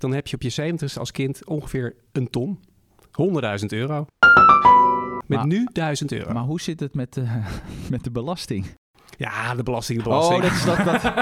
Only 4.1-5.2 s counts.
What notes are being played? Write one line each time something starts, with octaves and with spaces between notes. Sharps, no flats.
F6
E6
D6
B5